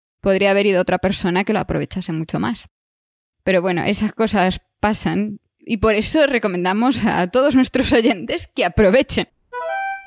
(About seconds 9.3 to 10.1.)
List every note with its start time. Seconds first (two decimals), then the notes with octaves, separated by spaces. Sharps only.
9.53 B4
9.61 E5
9.68 G5